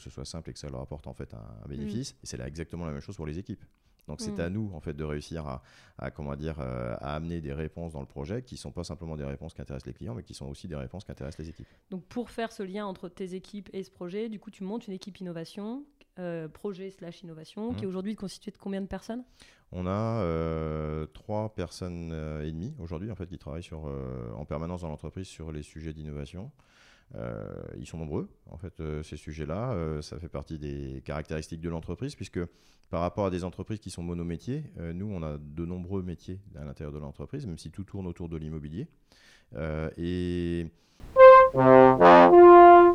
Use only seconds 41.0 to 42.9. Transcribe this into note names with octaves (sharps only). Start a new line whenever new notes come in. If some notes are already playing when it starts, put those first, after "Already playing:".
C5
C3
F2
F4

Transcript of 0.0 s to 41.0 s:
ce soit simple et que ça leur apporte en fait un, bénéfice, mm. et c'est là exactement la même chose pour les équipes. Donc c'est mm. à nous en fait de réussir à, comment dire euh, à amener des réponses dans le projet qui sont pas simplement des réponses qui intéressent les clients mais qui sont aussi des réponses qui intéressent les équipes. Donc pour faire ce lien entre tes équipes et ce projet, du coup tu montes une équipe innovation, euh, projet slash innovation, qui est aujourd'hui constituée de combien de personnes? On a euh, trois personnes et demie aujourd'hui en fait qui travaillent sur en permanence dans l'entreprise sur les sujets d'innovation. Euh, ils sont nombreux, en fait, euh, ces sujets-là. Euh, ça fait partie des caractéristiques de l'entreprise, puisque par rapport à des entreprises qui sont monométiers, nous, on a de nombreux métiers à l'intérieur de l'entreprise, même si tout tourne autour de l'immobilier. et,